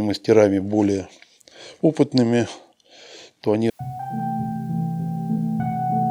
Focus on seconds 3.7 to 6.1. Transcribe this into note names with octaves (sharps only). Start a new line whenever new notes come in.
C3 F#5
G5
E3 A3
G5
C3
E3 A3
C3
E3 A3
C3 F#5
E3 A3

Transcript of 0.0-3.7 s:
мастерами более опытными, то они